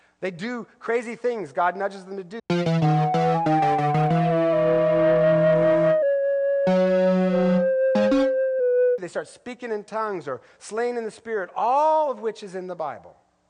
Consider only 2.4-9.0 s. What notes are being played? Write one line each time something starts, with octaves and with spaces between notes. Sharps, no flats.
F3
E3
D#3 F#5
E3
G#5
D#3 G5
D3
D3 F#5
D#3
E3 F5
E5
D#5
C#5
F#3
C5
G#3
C#4
B4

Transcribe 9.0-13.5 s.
They start speaking in tongues or slaying in the Spirit, all of which is in the Bible.